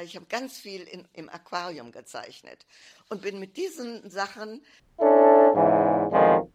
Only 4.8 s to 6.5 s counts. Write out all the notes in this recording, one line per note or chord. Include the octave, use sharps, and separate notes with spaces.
C#4 D4 E4 A4
E2 G#2 C#3 E3
B1 F2 D3 D#3 F3 G#3